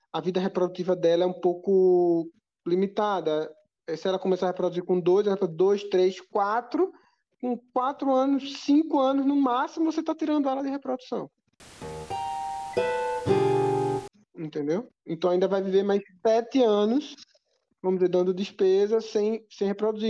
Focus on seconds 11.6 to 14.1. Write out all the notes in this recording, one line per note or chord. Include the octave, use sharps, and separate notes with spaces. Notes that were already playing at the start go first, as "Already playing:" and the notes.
D#2
G5 A#5
B4 C5 E5 A5
B2 D3 F4 G4 G#4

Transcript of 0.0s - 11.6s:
a vida reprodutiva dela é um pouco limitada. É, se ela começar a reproduzir com dois, ela dois, três, quatro, com quatro anos, cinco anos no máximo, você está tirando ela de reprodução.